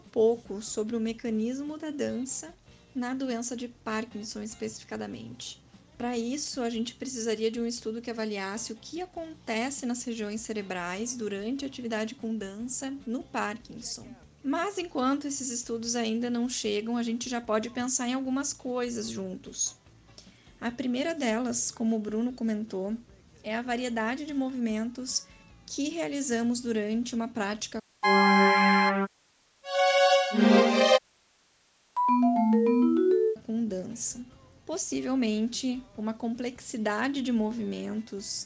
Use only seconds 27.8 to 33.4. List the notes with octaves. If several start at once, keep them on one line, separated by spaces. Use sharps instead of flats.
G3 G#5 C6
C#5 F#5
G#3 A#3 G4 C5
C5 D5 D#5 G5
B5
B3
F5
A3
A#4
B3
E4
F#4
A4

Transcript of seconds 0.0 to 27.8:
pouco sobre o mecanismo da dança na doença de Parkinson especificadamente. Para isso, a gente precisaria de um estudo que avaliasse o que acontece nas regiões cerebrais durante a atividade com dança no Parkinson. Mas enquanto esses estudos ainda não chegam, a gente já pode pensar em algumas coisas juntos. A primeira delas, como o Bruno comentou, é a variedade de movimentos que realizamos durante uma prática